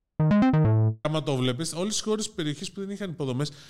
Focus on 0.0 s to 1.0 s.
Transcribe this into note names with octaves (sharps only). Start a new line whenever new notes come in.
D#3
G#3
C4
D#3
A2